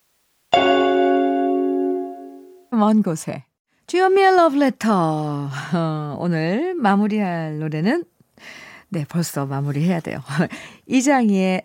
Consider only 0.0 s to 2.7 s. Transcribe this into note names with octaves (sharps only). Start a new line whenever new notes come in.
C#4 F#4 G#4 C#5 F5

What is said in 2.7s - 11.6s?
먼 곳에 주연미의 러브레터 어, 오늘 마무리할 노래는 네, 벌써 마무리해야 돼요. 이장희의